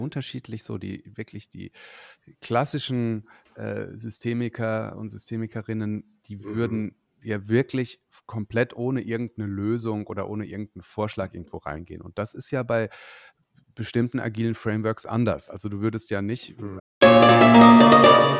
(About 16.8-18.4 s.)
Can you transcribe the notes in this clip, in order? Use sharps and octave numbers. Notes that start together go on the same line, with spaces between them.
A#2 C#5
D5
A#2
E5
A#3
D#5
C#3 D5
D#5
C#3 D5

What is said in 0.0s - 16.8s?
unterschiedlich. So die wirklich die klassischen äh, Systemiker und Systemikerinnen, die würden ja wirklich komplett ohne irgendeine Lösung oder ohne irgendeinen Vorschlag irgendwo reingehen. Und das ist ja bei bestimmten agilen Frameworks anders. Also du würdest ja nicht, mhm.